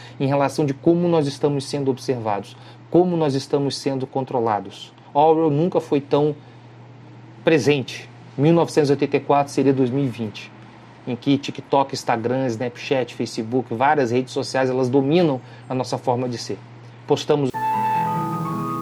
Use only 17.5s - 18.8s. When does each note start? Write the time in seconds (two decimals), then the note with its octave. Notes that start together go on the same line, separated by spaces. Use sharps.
17.53 B1 A5
17.64 G#5
17.73 B2 G#3 B5
17.83 A5
17.93 E2 G#5
18.06 D#6
18.12 D#3 F#3
18.31 E2 D#6
18.45 C#6
18.51 B2 G#3
18.58 D#6